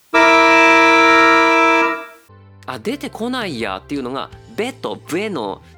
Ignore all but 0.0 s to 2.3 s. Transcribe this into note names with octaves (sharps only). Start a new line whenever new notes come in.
E4 A#4 D6 E6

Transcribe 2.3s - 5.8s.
あ出てこないやっていうのが「ベ」と「ブエ」の